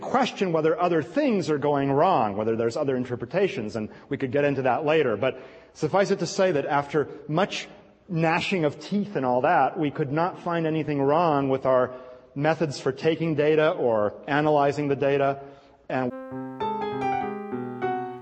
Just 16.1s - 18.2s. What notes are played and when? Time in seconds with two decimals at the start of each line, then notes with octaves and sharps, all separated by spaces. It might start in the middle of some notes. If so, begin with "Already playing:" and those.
Already playing: C4
16.31 C3
16.60 G#3 A4 A5
16.81 G#4 G#5
16.92 C3
17.01 G4 G5
17.12 F#5
17.21 G#3 G4 G5
17.52 B2
17.82 C3 F#4 F#5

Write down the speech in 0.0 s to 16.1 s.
question whether other things are going wrong, whether there's other interpretations, and we could get into that later, but suffice it to say that after much gnashing of teeth and all that, we could not find anything wrong with our methods for taking data or analyzing the data, and